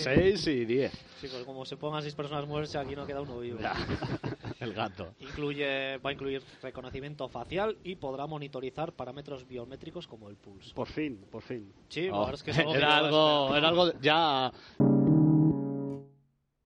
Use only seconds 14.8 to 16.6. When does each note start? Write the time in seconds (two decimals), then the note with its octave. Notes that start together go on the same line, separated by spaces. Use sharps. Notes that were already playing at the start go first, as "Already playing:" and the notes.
Already playing: C#3 G3 A#3 D#4
15.07 D#3